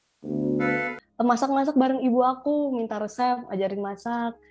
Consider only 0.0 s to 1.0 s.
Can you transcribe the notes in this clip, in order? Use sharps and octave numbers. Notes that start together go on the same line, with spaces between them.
D2 B3
A4 B4 F5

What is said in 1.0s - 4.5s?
masak-masak bareng ibu aku minta resep ajarin masak.